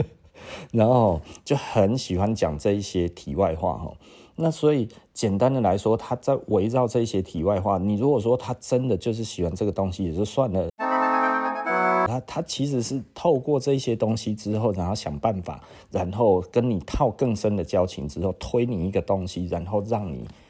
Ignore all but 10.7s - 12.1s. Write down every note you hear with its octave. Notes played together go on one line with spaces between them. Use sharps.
A3 C4 D#4 A5
B5
A5
G#5
G5
G5
G#5
G#5
F#3 B3 E4 F#5